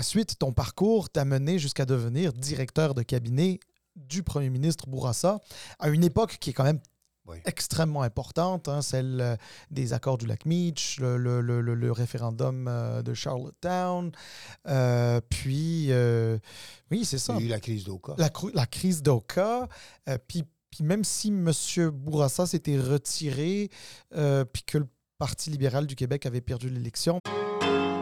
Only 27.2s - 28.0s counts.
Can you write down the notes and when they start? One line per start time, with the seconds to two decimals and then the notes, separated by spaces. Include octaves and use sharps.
27.25 F#3 G#3 G#4
27.61 F#2 E3 G#4 F5 A5 C6